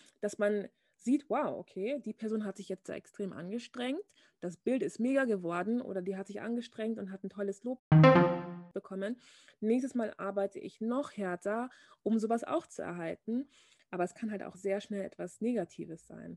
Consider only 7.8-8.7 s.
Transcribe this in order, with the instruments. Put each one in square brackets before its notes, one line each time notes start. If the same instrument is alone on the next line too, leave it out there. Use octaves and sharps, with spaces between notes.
[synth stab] D#3
C4
F3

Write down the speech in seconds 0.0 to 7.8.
dass man sieht, wow, okay, die Person hat sich jetzt da extrem angestrengt, das Bild ist mega geworden oder die hat sich angestrengt und hat ein tolles Lob